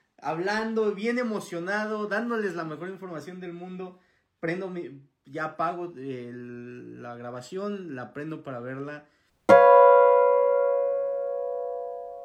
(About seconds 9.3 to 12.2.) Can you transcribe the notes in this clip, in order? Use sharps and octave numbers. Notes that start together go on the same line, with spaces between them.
B4 C#5 F5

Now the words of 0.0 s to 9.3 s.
hablando, bien emocionado, dándoles la mejor información del mundo. Prendo mi, ya apago el- la grabación, la prendo para verla